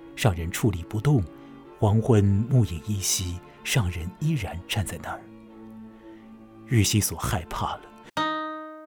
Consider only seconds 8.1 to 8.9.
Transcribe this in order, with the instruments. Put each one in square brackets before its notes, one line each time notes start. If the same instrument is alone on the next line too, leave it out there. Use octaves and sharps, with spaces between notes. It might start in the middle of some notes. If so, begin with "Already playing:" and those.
[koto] D#4